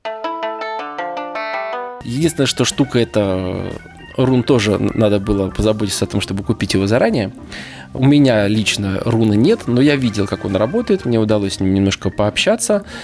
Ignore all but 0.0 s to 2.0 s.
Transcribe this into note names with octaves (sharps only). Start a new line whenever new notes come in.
A3
E4
A3
A4
D3
F3
D4
A3
G3
B3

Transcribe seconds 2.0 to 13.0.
Единственное, что штука это рун тоже надо было позаботиться о том, чтобы купить его заранее. У меня лично руна нет, но я видел, как он работает, мне удалось с ним немножко пообщаться.